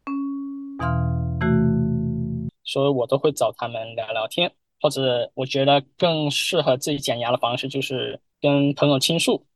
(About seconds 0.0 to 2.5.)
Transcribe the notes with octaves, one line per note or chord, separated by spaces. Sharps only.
C#4
E2 B2 E3 F5 C6 F6
C3 E3 A3 F#4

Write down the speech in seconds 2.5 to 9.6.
所以我都会找他们聊聊天，或者我觉得更适合自己减压的方式就是跟朋友倾诉。